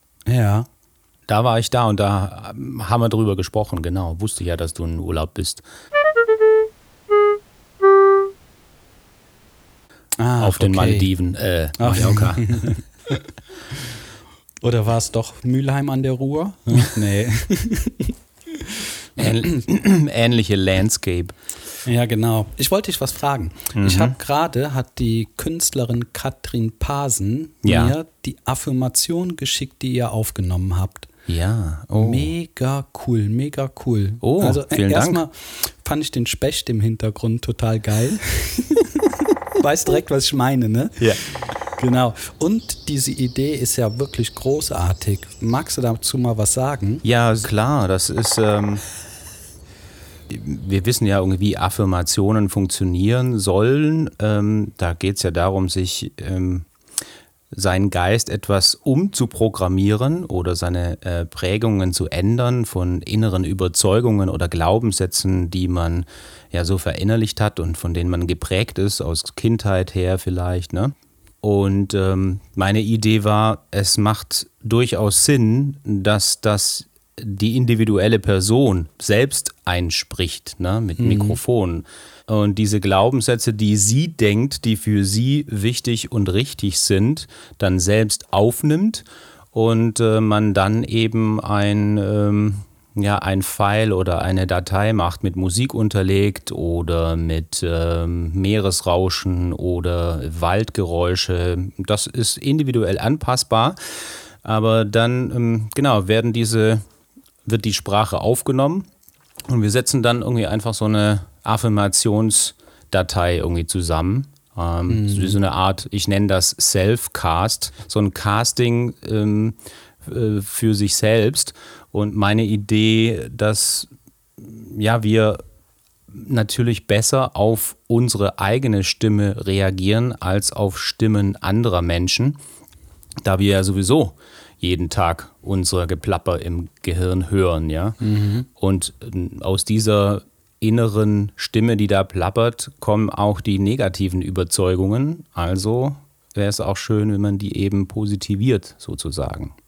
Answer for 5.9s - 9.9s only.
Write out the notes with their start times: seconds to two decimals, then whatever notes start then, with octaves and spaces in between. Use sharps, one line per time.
5.94 D5
6.04 D#5
6.16 A#4
6.28 A4
6.40 A4
7.11 G#4
7.82 G4